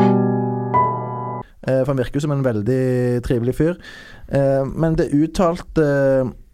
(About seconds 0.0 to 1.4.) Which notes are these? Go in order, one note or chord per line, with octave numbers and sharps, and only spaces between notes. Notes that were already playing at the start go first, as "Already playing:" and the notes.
Already playing: B2 G3 G#5
B5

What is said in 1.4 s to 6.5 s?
Eh, for han virker jo som en veldig trivelig fyr. Eh, men det uttalte eh,